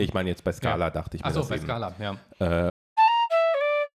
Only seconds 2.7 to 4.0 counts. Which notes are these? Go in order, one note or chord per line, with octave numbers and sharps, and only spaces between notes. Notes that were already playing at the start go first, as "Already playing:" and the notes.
A5
A#5
E5
C#5
D5